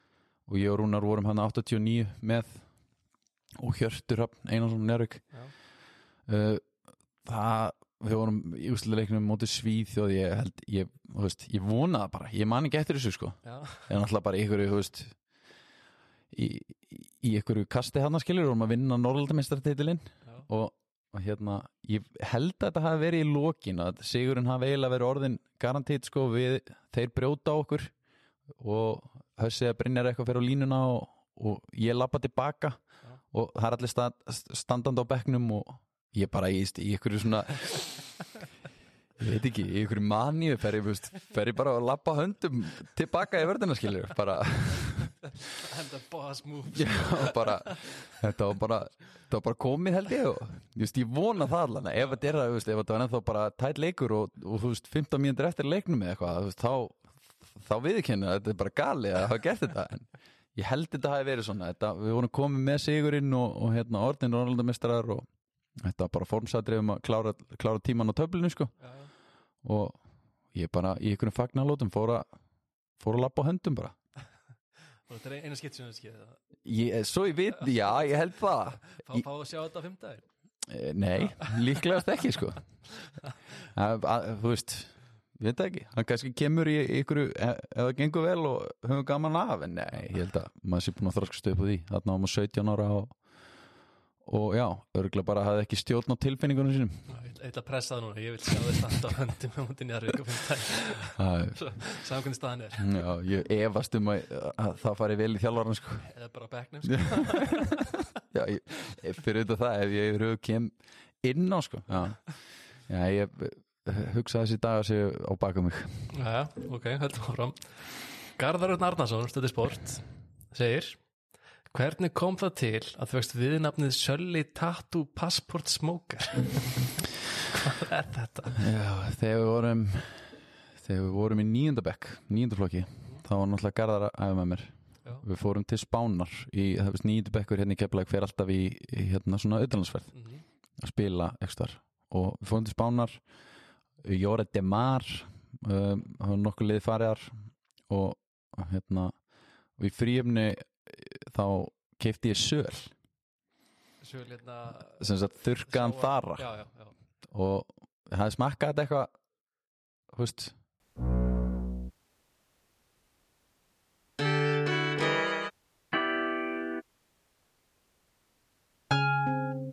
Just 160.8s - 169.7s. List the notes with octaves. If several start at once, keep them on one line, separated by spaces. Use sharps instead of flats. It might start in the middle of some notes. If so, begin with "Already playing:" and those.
B1
D3 G4 A4
E4 F#4 A4
E3 G3 A#4 C#5 D#5
B3 E4 G4 D5
C#3 G#5 F6
C4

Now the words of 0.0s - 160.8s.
og ég og Rúnar vorum hann 89 með og Hjörtur Einarsson Njörg uh, það við vorum í úsleiknum mótið svíð og ég held, ég, veist, ég vonaði bara ég man ekki eftir þessu sko. Já. en alltaf bara ykkur, í, í ykkur kasti hann að skilur og að vinna Norraldamestartitilinn og, og hérna ég held að þetta hafi verið í lókin að Sigurinn hafi eiginlega verið orðin garantít sko við, þeir brjóta okkur og hössið að Brynjar eitthvað fyrir á línuna og, og ég lappa tilbaka ja. og það er allir stað, standand á bekknum og ég bara í, í ykkur svona ég veit ekki, í ykkur maníu fer ég, fer ég bara að lappa höndum tilbaka í verðina skiljur bara enda boss move Já, bara, þetta var bara þetta var bara komið held ég og just, ég vona það allan ef þetta er að, ef þetta var ennþá bara tætt leikur og, og þú veist, 15 mínútur eftir leiknum eða eitthvað, veist, þá þá viðkynna þetta er bara gali að hafa gert þetta. En ég held þetta hafi verið svona. Þetta, við vorum komið með sigurinn og, og hérna, orðin Ronaldamistrar og þetta var bara formsatrið um að klára, klára tíman á töflinu sko. Já, og ég bara í einhvern fagnarlótum fór að fór að lappa á höndum bara. Og þetta er eina skipt sem það skið ég, svo ég veit, já ég held það. Fá, Ég- að sjá þetta á fimmtæðir Eh, Nei, líklegast ekki sko. Að, að, Þú veist Ég veit ekki, hann kannski kemur í ykkur ef ef það gengur vel og höfum gaman af en nei, ég held að maður sé búin að þroskast upp á því. Þarna var maður 17 ára og, og já, örgulega bara hafði ekki stjórn á tilfinningunum sínum. Ég ætla að pressa það núna, ég vil sjá þetta alltaf á höndum á mútið nýjar og fimmtæðir Það- saman hvernig staðan er. Já, ég efast um að, að það fari vel í þjálfarn sko. eða bara á bekknum sko. Já, ég, fyrir þetta það ef ég eru kem inn á sko. Já, já ég hugsa þessi dagar séu á baka mig. Já, ok, höldum áfram. Garðaröðn Arnason, stöði sport segir Hvernig kom það til að þú veist viðnafnið Sölli Tattoo Passport Smoker? Hvað er þetta? Já, þegar við vorum þegar við vorum í nýjöndabekk nýjöndaflokki, þá var náttúrulega Garðar að æfa með mér. Já, við fórum til Spánar í nýjöndabekkur hérna í Keflæk fer alltaf í, í hérna svona auðlandsferð mhm, að spila ekstar og við fórum til Spánar Jóra de Mar um, það var nokkuð liði fariðar og hérna og í fríumni þá keipti ég söl. Sjöl hérna sem þurrkaðan þara. Já, já, já. Og ég hafði smakkað þetta eitthvað veist